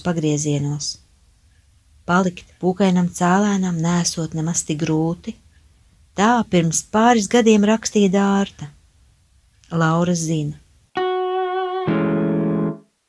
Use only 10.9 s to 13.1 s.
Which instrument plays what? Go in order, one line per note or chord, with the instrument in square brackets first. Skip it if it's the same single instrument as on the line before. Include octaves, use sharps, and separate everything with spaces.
[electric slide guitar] F#4
E3 G#3 A3 C#4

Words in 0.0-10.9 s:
pagriezienos. Palikt pūkainam cēlēnam nesot nemaz tik grūti. Tā pirms pāris gadiem rakstīja Dārta. Laura zina,